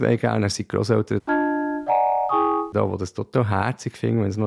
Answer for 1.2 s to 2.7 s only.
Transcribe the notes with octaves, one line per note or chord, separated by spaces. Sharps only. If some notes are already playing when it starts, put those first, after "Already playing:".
D4 F4 D#5 A5 F6 G#6
D5 D#5 F#5 G#5 A#5
E4 G#4 G5 G#5 C#6 D#6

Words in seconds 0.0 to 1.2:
gerne. Es sind Großeltern